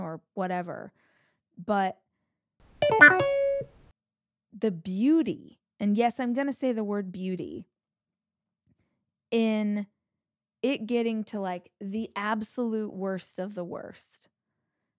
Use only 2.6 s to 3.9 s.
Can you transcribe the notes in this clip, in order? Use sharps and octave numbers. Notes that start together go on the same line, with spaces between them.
D5
A4
D4
F#4
C#5